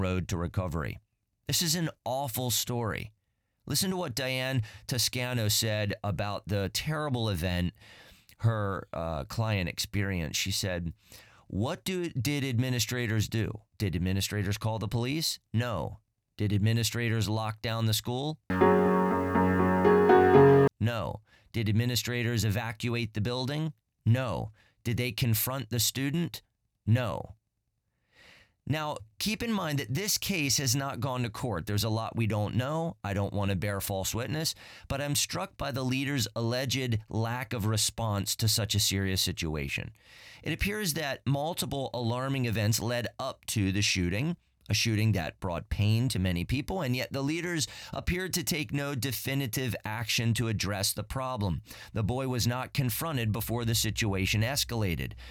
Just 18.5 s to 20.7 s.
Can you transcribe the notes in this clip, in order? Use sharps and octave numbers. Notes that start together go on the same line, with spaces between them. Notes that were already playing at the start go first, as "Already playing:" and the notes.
Already playing: F#2
F#3 G#4
F#3
F#2
F#2
F#3
F#3 G#4
F#2 F#4
C#3 G#4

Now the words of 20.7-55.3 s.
No. Did administrators evacuate the building? No. Did they confront the student? No. Now, keep in mind that this case has not gone to court. There's a lot we don't know. I don't want to bear false witness, but I'm struck by the leader's alleged lack of response to such a serious situation. It appears that multiple alarming events led up to the shooting a shooting that brought pain to many people, and yet the leaders appeared to take no definitive action to address the problem. The boy was not confronted before the situation escalated.